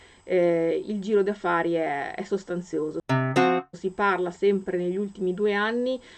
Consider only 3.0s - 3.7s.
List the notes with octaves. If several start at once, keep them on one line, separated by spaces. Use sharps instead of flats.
C3
F3 C4 F#4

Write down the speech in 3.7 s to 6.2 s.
Si parla sempre negli ultimi due anni